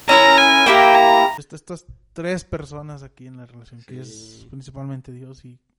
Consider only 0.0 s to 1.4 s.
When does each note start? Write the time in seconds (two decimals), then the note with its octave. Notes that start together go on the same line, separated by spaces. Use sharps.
0.09 C#4 E4 A#4 A#5
0.37 G#5
0.66 A#3 E4 G4 A#4 G5
0.95 A#5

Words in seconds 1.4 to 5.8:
Est- estas tres personas aquí en la relación, que es principalmente Dios y